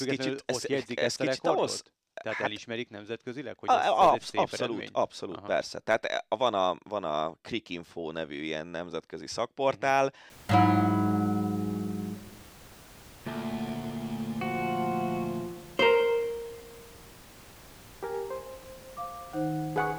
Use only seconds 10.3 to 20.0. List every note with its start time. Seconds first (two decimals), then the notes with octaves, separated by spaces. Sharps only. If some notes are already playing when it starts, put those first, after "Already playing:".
10.49 G#2 F#3 E4
13.26 D2 A#2 A3
14.41 F3 F#4
15.79 A#4 C5
18.03 G4 A#4 G#5
18.30 C5
18.97 F5 D6
19.33 D#3 D#4 C5 F#5
19.76 G#4 B4 F#5 C#6